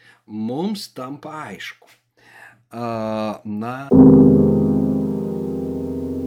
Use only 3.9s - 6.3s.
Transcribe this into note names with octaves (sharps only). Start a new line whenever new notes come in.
F2 C3 D#3 G#3 B3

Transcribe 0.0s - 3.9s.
Mums tampa aišku, na,